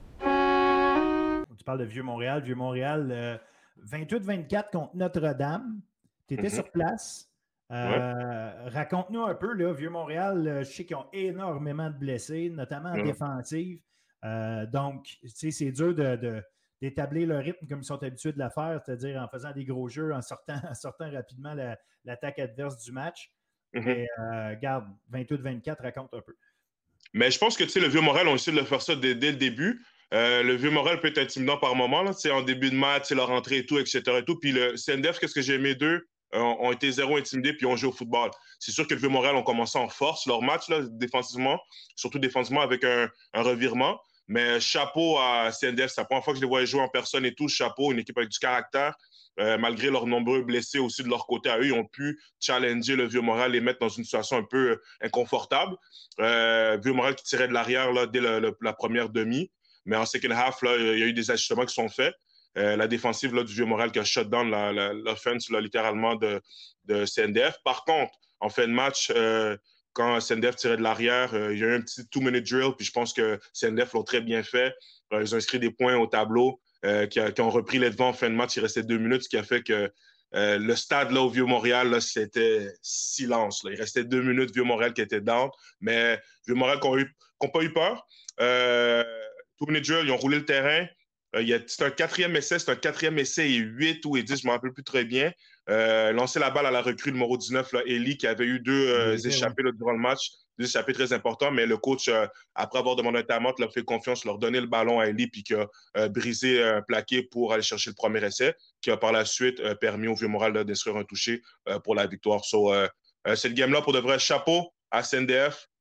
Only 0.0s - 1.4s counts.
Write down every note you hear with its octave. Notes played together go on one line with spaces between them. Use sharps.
C#4 F#4
D#4